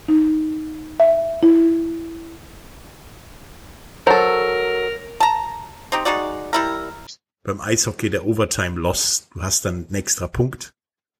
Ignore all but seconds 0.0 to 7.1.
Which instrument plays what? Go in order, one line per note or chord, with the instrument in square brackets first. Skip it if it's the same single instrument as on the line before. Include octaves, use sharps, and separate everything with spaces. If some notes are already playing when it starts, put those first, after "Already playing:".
[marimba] D#4
E5
E4
[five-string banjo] F#3 A4 [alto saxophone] A#4 [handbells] C5 A#5
[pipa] A5 A#5
C4 D#4 G4
G#3 D#4 F#4 D5
G3 E4 A#4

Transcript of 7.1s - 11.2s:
beim Eishockey der Overtime Loss. Du hast dann einen extra Punkt,